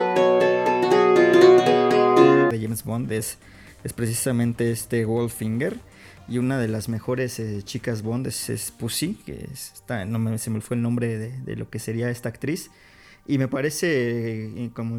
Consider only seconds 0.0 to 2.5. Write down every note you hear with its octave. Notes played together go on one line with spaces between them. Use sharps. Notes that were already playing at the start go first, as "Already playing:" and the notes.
Already playing: F#3 B3 A4 B4
B2 C#5
B2 A4
B3 A4
F#4
F#3 G#4
B2 F4
F4
B2 F#4
F#4
B3 G#4
G#3 G#4
C#3 F4